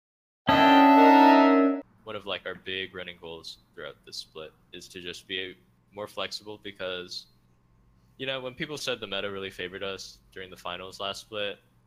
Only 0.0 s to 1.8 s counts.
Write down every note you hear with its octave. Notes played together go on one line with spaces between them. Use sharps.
C#4 D4 D#5 E5 F#5 G5 A5
D#4 A#4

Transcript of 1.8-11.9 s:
one of like our big running goals throughout this split is to just be more flexible because you know when people said the meta really favored us during the finals last split,